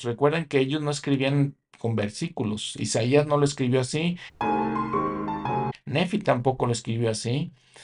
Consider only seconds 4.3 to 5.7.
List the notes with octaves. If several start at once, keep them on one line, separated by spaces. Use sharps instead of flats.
C2 C3 D#3 A3 G#5
A5
C6
D#2 D#3 G#3 C4 C#6
A5
C#2 C3 F#3 A3 G#5